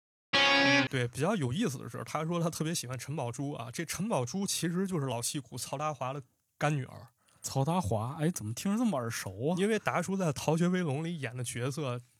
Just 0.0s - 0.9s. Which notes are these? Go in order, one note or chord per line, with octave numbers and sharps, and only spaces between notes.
F3 B3 C#4
C3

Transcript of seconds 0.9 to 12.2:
对，比较有意思的是，他说他特别喜欢陈宝珠啊，这陈宝珠其实就是老戏骨曹达华的干女儿，曹达华，哎，怎么听着这么耳熟啊？因为达叔在《逃学威龙》里演的角色。